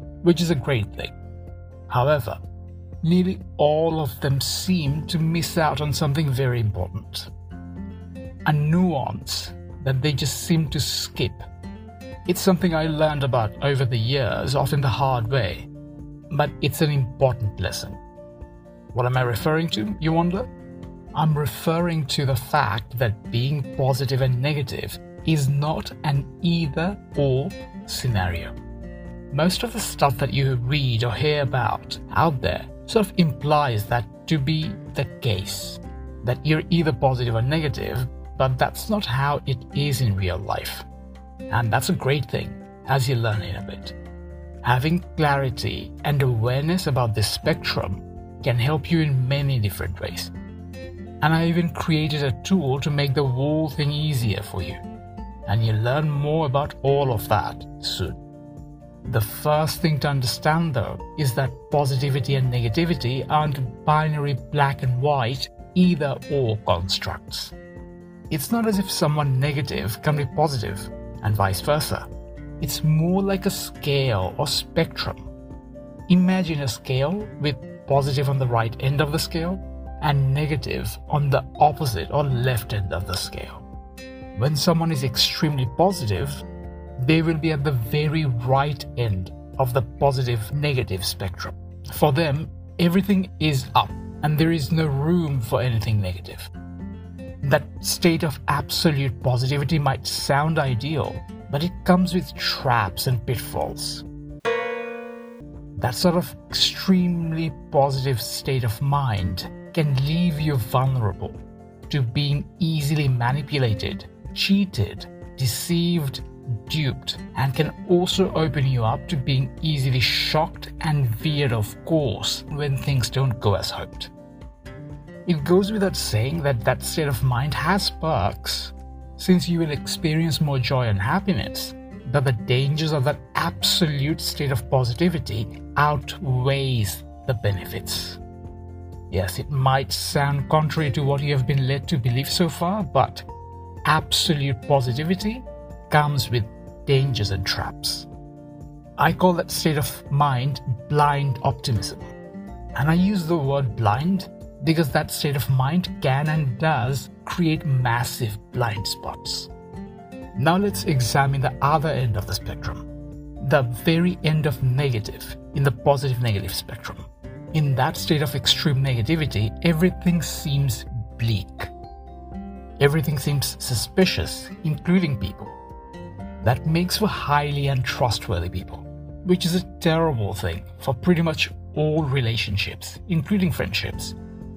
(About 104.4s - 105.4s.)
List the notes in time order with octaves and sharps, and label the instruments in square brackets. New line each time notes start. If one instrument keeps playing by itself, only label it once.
[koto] A#3 B4 C#5